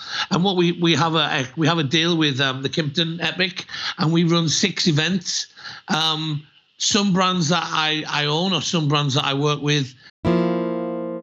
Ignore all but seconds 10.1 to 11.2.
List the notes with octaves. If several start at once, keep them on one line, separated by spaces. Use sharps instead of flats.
F3 A#3 E4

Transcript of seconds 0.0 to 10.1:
And what we we have a, a we have a deal with um, the Kimpton Epic, and we run six events. Um, some brands that I, I own or some brands that I work with,